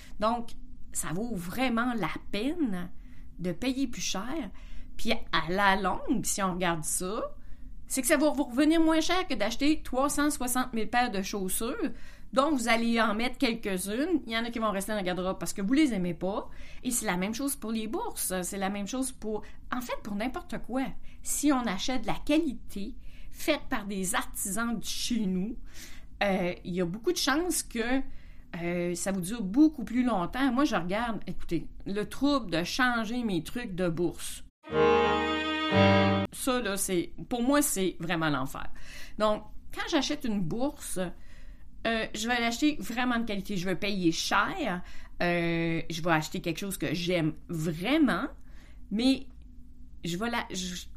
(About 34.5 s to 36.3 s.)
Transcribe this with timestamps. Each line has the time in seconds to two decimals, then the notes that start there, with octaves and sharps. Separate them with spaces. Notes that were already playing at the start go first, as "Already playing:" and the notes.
34.70 D#2 D#3 G#3 D#4
35.69 G2 D3 G3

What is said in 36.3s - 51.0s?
Ça, là, c'est, pour moi, c'est vraiment l'enfer. Donc, quand j'achète une bourse, euh, je vais l'acheter vraiment de qualité. Je vais payer cher. Euh, je vais acheter quelque chose que j'aime vraiment, mais je vais la,